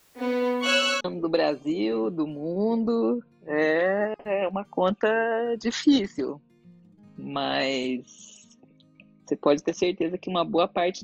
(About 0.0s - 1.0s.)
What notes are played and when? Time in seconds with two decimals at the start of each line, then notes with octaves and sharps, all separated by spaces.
0.19 B3
0.62 C#5 C#6 E6 F#6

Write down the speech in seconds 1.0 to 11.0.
falando do Brasil, do mundo. É uma conta difícil. Mas você pode ter certeza que uma boa parte